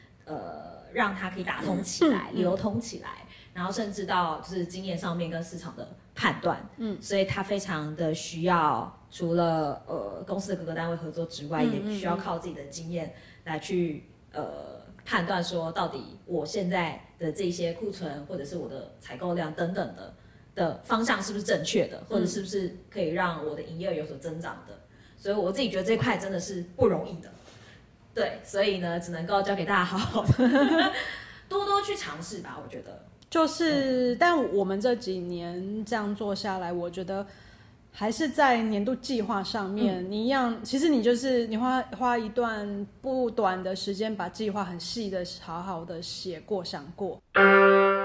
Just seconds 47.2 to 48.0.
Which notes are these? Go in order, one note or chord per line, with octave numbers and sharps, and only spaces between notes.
G3 C5 D5 F6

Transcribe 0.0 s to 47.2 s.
呃，让它可以打通起来、流通起来。然后甚至到就是经验上面跟市场的判断，嗯，所以他非常的需要除了呃公司的各个单位合作之外，嗯、也需要靠自己的经验来去呃判断说到底我现在的这些库存或者是我的采购量等等的的方向是不是正确的，或者是不是可以让我的营业额有所增长的。所以我自己觉得这块真的是不容易的，对，所以呢只能够交给大家好好的多多去尝试吧，我觉得。就是，但我们这几年这样做下来，我觉得还是在年度计划上面，嗯、你一样，其实你就是你花花一段不短的时间，把计划很细的、好好的写过、想过，